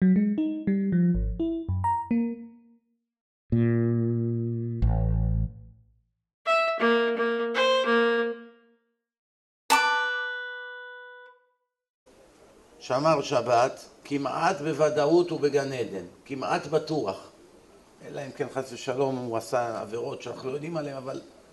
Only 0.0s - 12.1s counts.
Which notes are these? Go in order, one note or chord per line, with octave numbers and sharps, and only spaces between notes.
F#3
G#3
D#4
G3
F3
G#1
E4
F#2
A#5
A#3
A#2
A1
E5
A#3
A#3
C5
A#3
B4 A5 D6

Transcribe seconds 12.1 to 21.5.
שמר שבת, כמעט בוודאות הוא בגן עדן, כמעט בטוח. אלא אם כן חס ושלום הוא עשה עבירות שאנחנו לא יודעים עליהן, אבל